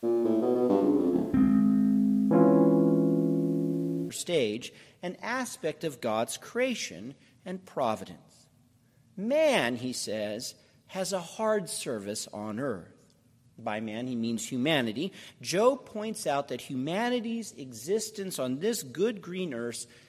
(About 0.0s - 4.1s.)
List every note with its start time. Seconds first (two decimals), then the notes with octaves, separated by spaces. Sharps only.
0.03 A#2
0.24 A2
0.42 B2
0.55 B2
0.69 G2
0.82 C#2
0.99 F2
1.12 D1
1.34 G#3 C4
2.31 E3 C#4 F4